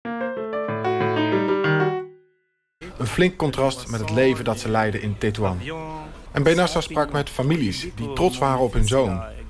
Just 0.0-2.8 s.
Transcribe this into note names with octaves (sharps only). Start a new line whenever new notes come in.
A#3
C5
A3
D5
A2
F#4
A2
D#4
G3
G3
D#3
F#4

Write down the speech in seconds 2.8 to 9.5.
Een flink contrast met het leven dat ze leiden in Tetuan. En Benassa sprak met families die trots waren op hun zoon.